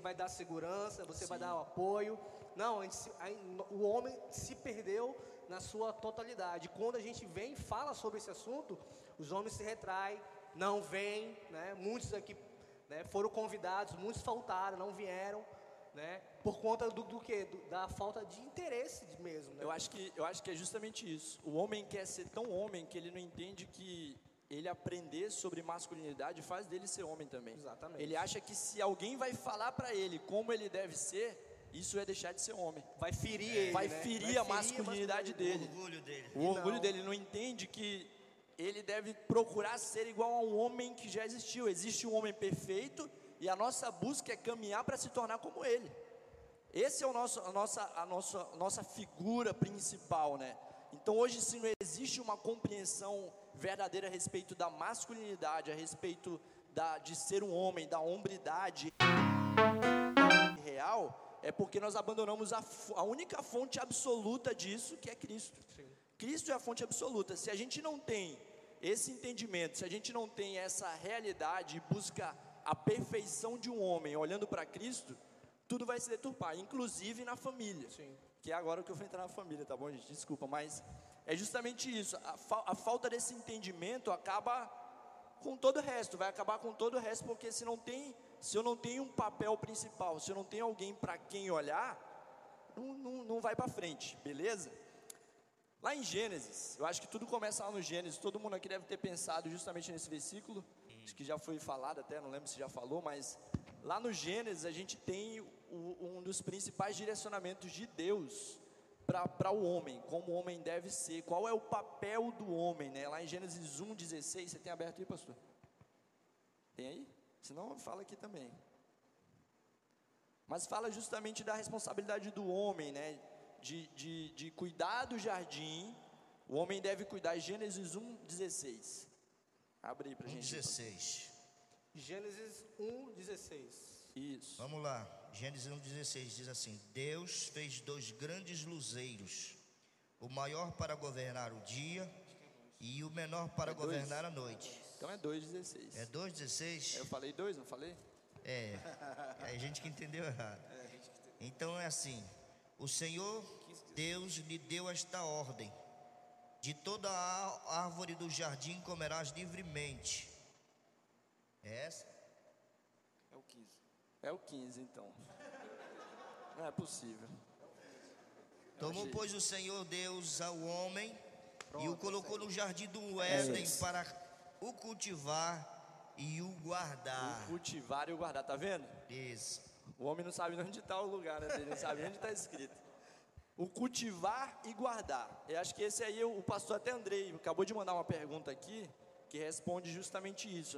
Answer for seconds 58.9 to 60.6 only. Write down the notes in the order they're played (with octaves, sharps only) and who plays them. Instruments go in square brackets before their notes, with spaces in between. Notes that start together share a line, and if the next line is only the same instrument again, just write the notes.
[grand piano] B2 F3 [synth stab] F#4
[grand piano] G#2 C#3
[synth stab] A3
[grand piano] B3 F4
[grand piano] F3 F#3 D#4 [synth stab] C#4
[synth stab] G5 E6 G6